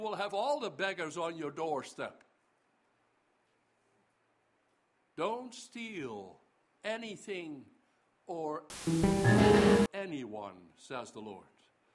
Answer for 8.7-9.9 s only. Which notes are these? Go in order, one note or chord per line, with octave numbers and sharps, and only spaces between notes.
E3
G3
A#2 G#3 G#6 A6
F1 C#2 A3 G#4
A#3 E4 A#4